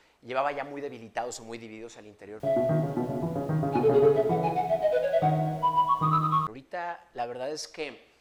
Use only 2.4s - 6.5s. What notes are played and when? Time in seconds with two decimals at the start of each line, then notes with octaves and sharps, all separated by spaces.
2.43 C#3 E5
2.56 B2
2.69 D#3
2.83 C#3
2.97 B2
3.09 C#3
3.22 E3
3.36 C#3
3.49 D#3
3.63 C#3
3.72 G#5
3.75 B2
3.82 A4
3.89 C#3
3.93 G#4
4.02 C#3 A4
4.15 C#3 E5
4.29 E3 F#5
4.42 G#5
4.55 F#5
4.69 E5
4.82 D#5
4.91 B4
5.02 C#5
5.12 E5
5.22 D#3 F#5
5.62 B5
5.75 B5
5.88 C#6
6.01 D#3 D#6
6.11 E6
6.21 D#6
6.31 C#6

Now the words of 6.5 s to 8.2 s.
Ahorita la verdad es que